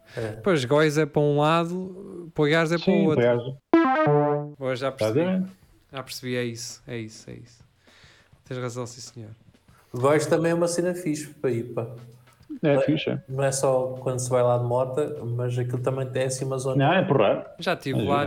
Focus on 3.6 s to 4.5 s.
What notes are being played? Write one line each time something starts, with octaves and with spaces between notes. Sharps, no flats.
E4
C4
D#4
D3